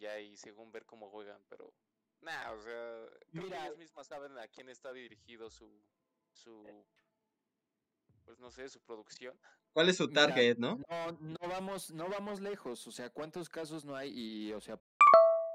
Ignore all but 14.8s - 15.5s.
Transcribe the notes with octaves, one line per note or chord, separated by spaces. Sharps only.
D6
C#6
E5